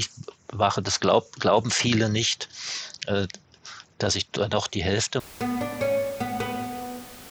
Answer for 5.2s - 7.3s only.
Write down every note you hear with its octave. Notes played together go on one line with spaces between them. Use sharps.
B3
D4
C#4
B3
B3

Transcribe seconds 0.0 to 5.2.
ich wache, das glaub, glauben viele nicht, äh, dass ich doch die Hälfte